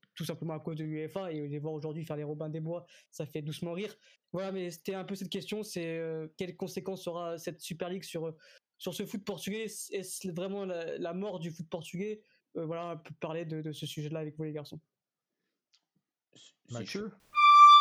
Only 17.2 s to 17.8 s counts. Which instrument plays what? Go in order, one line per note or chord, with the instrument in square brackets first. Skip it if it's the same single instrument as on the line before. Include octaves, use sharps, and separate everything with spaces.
[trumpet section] D6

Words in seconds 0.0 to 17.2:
tout simplement à cause de l'UEFA. Et les voir aujourd'hui faire les Robins des Bois, ça fait doucement rire. Voilà, mais c'était un peu cette question c'est quelles conséquences aura cette Super League sur, sur ce foot portugais Est-ce vraiment la mort du foot portugais? Euh, voilà, peut parler de, ce sujet-là avec vous les garçons. Mathieu?